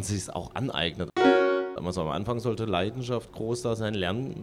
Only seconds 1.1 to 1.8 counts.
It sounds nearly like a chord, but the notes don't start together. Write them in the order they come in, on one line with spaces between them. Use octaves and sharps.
F#4 A#4 C#4